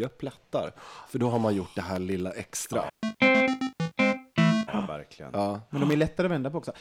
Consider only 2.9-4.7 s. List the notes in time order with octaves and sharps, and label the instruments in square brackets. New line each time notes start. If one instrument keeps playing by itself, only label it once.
[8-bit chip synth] A3
[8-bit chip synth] G#3 [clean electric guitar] C4
[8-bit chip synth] A3
C4
C4
E3
[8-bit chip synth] G#3 [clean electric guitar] C4
[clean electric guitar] E3 [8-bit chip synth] A3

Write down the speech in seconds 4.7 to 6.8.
Ja, verkligen. Ja. Men de är lättare att vända på också.